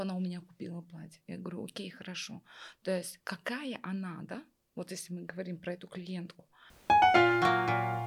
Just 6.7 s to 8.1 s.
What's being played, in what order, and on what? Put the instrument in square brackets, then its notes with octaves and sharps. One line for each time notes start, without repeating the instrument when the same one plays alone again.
[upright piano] G#5
F#5
[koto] A#2 [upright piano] F4 F5
[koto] F#3 A#3
A#2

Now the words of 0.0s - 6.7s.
она у меня купила платье. Я говорю, окей, хорошо. То есть какая она, да, вот если мы говорим про эту клиентку,